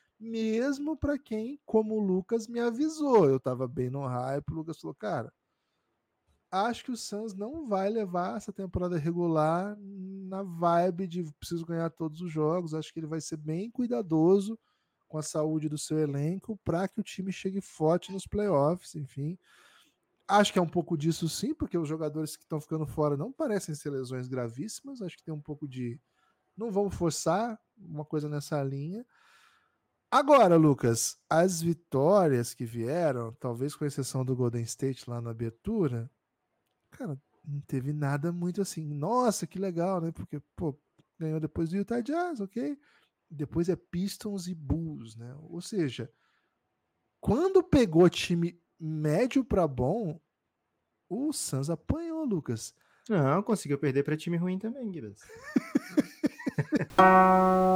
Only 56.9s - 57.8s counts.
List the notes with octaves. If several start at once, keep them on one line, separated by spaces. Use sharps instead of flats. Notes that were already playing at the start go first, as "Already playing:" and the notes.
F#3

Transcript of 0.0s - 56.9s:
mesmo para quem, como o Lucas, me avisou. Eu estava bem no hype. O Lucas falou, cara, acho que o Suns não vai levar essa temporada regular na vibe de preciso ganhar todos os jogos. Acho que ele vai ser bem cuidadoso com a saúde do seu elenco para que o time chegue forte nos playoffs, enfim. Acho que é um pouco disso sim, porque os jogadores que estão ficando fora não parecem ser lesões gravíssimas. Acho que tem um pouco de. Não vamos forçar uma coisa nessa linha. Agora, Lucas, as vitórias que vieram, talvez com exceção do Golden State lá na abertura, cara, não teve nada muito assim. Nossa, que legal, né? Porque, pô, ganhou depois do Utah Jazz, ok? Depois é Pistons e Bulls, né? Ou seja, quando pegou time médio para bom, o Suns apanhou, Lucas. Não, conseguiu perder para time ruim também, Gibbs.